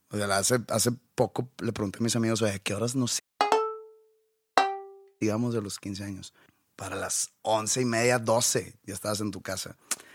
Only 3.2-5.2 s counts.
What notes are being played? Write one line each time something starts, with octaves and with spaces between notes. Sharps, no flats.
G#4
A4
G4